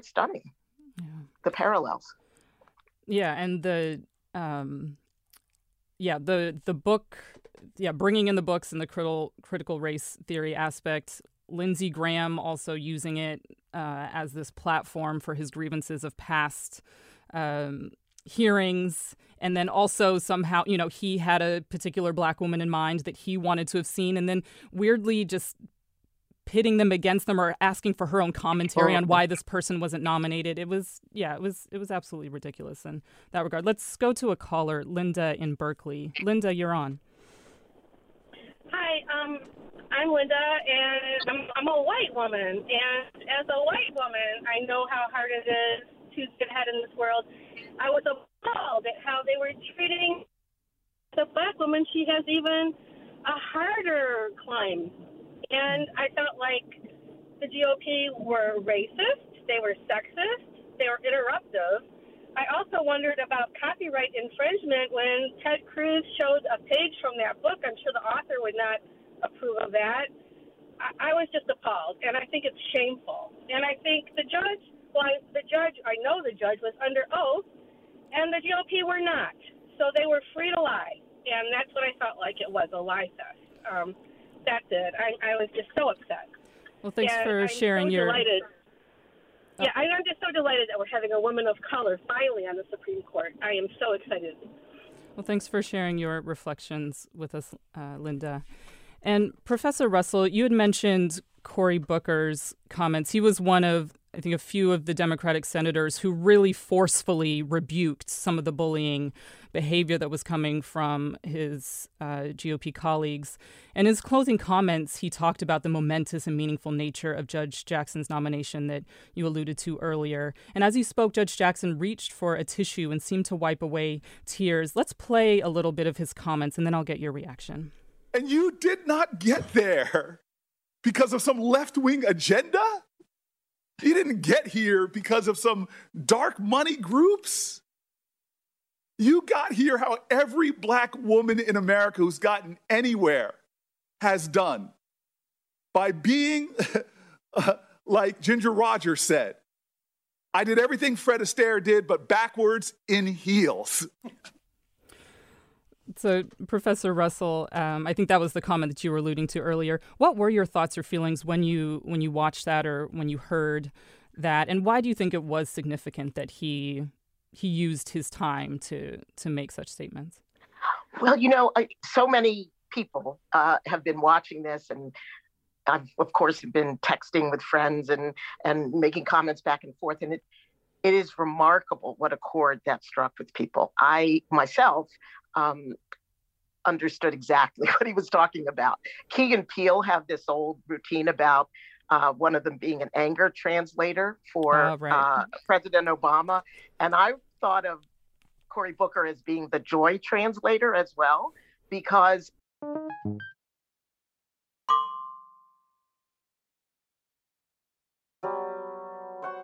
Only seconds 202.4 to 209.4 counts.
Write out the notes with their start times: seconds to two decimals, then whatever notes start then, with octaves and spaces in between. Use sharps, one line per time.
202.62 D4
202.75 D#4
202.90 G#5
203.05 G#2
203.20 G6
204.69 C6 D6
208.23 F#3 G3 B3
209.22 C5 F#5 C#6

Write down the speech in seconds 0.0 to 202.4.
stunning. Yeah. The parallels. Yeah, and the um, yeah the the book yeah bringing in the books and the critical critical race theory aspect Lindsey Graham also using it uh, as this platform for his grievances of past um, hearings. And then also somehow, you know, he had a particular black woman in mind that he wanted to have seen. And then weirdly just pitting them against them or asking for her own commentary on why this person wasn't nominated. It was, yeah, it was, it was absolutely ridiculous in that regard. Let's go to a caller, Linda in Berkeley. Linda, you're on. Hi, um, I'm Linda, and I'm, I'm a white woman. And as a white woman, I know how hard it is to get ahead in this world. I was appalled at how they were treating the black woman. She has even a harder climb. And I felt like the GOP were racist they were sexist, they were interruptive. I also wondered about copyright infringement when Ted Cruz showed a page from that book. I'm sure the author would not approve of that. I, I was just appalled, and I think it's shameful. And I think the judge, well, I, the judge, I know the judge was under oath, and the GOP were not. So they were free to lie, and that's what I felt like it was a lie fest. Um, that's it. I, I was just so upset. Well, thanks And for I'm sharing so your. Delighted. Yeah, I- I'm just so delighted that we're having a woman of color finally on the Supreme Court. I am so excited. Well, thanks for sharing your reflections with us, uh, Linda. And Professor Russell, you had mentioned Cory Booker's comments. He was one of, I think, a few of the Democratic senators who really forcefully rebuked some of the bullying behavior that was coming from his uh, GOP colleagues. And in his closing comments, he talked about the momentous and meaningful nature of Judge Jackson's nomination that you alluded to earlier. And as he spoke, Judge Jackson reached for a tissue and seemed to wipe away tears. Let's play a little bit of his comments, and then I'll get your reaction. And you did not get there because of some left wing agenda? You didn't get here because of some dark money groups? You got here how every black woman in America who's gotten anywhere has done by being, uh, like Ginger Rogers said, I did everything Fred Astaire did, but backwards in heels. So, Professor Russell, um, I think that was the comment that you were alluding to earlier. What were your thoughts or feelings when you when you watched that or when you heard that, and why do you think it was significant that he he used his time to to make such statements? Well, you know, I, so many people uh, have been watching this, and I've of course been texting with friends and and making comments back and forth, and it it is remarkable what a chord that struck with people. I myself um, understood exactly what he was talking about. Key and Peele have this old routine about uh, one of them being an anger translator for Oh, right. uh, President Obama, and I thought of Cory Booker as being the joy translator as well, because